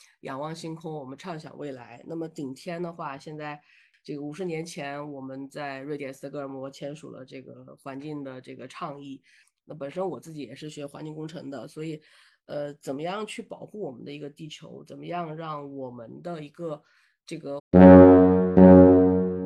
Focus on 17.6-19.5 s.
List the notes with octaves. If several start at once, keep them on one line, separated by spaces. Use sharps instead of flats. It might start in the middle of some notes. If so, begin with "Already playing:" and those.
F#2
F#2